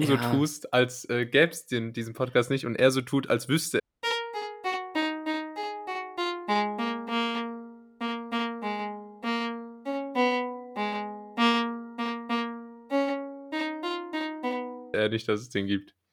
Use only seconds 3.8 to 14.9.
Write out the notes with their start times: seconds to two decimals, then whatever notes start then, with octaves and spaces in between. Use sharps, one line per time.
4.04 A#4
4.34 G#4
4.65 F#4
4.95 D#4
5.27 D#4
5.56 G#4
5.88 F#4
6.18 F4
6.49 G#3
6.79 A#3
7.09 A#3
8.01 A#3
8.32 A#3
8.63 G#3
9.24 A#3
9.86 C#4
10.16 B3
10.77 G#3
11.38 A#3
11.99 A#3
12.30 A#3
12.91 C#4
13.53 D#4
13.83 F4
14.14 D#4
14.44 B3